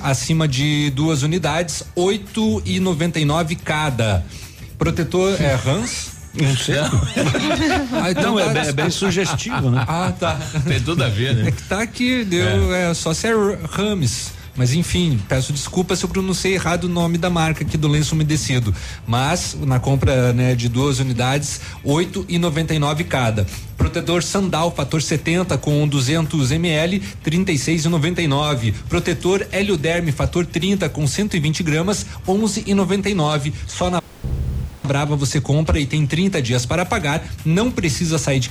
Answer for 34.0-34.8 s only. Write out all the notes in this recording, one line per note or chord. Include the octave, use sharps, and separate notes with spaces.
D#1 C2